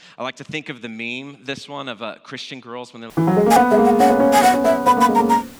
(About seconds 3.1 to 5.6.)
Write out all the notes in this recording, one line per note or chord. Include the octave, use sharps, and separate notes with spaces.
E3
F#3
G#3
A#3 G#5
B3 F#5
G#3 E5
A#3
F#5
C#4 F#5
B3
C#4
G#5
B3 F#5
C#4
B3 E5
B3 B5
A#3 B5
G#3
A#5
A#3
A#5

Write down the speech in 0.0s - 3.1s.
I like to think of the meme, this one of uh, Christian girls when they're